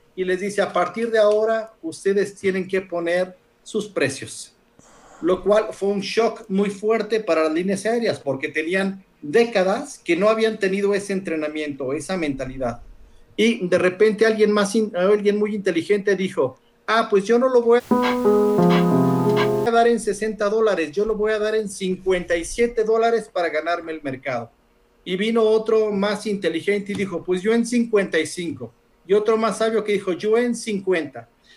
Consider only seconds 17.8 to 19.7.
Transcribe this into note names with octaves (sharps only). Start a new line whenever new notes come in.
B3
G#3
F3
C3
G#3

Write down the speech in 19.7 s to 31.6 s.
a dar en 60 dólares, yo lo voy a dar en 57 dólares para ganarme el mercado. Y vino otro más inteligente y dijo, pues yo en 55. Y otro más sabio que dijo, yo en 50